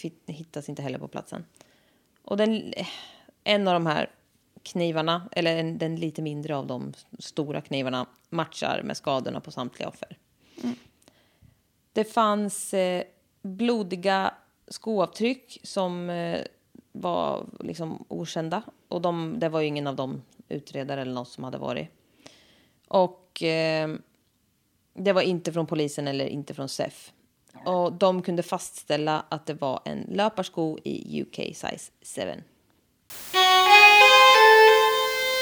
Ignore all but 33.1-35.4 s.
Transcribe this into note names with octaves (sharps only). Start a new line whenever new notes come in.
F#4
G#4
C5
A4
C5